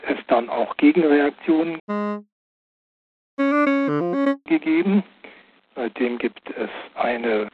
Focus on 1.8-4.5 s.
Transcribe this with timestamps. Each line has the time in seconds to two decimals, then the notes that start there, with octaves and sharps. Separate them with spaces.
1.89 G#3
3.39 C#4
3.52 D4
3.67 C#4
3.89 D3
4.01 F3
4.14 C#4
4.26 C#4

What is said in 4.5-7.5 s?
gegeben. Seitdem gibt es eine